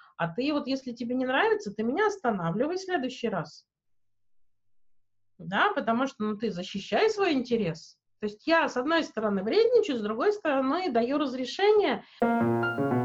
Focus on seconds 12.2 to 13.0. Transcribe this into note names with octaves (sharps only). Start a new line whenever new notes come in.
A#3
A#2
F6
C#3
B2